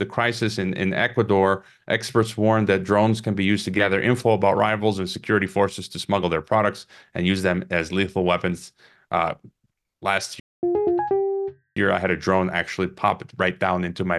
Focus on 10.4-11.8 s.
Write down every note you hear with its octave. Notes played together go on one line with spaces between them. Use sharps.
F4
G#4
F4
G#5
G4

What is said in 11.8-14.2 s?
year, I had a drone actually pop right down into my